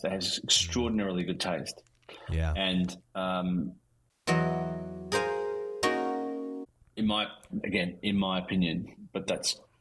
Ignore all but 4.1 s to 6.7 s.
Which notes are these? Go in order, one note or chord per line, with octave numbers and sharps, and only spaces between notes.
E2 E3 F#3 D#5 F#5
G#4 A#4 C5 F5 G#5
A#3 C#4 D#4 F#4 A#4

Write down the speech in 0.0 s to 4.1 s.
They have extraordinarily good taste. Yeah. And um,